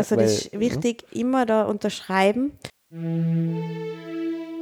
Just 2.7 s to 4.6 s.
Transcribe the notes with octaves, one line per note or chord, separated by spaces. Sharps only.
E3
A4
E4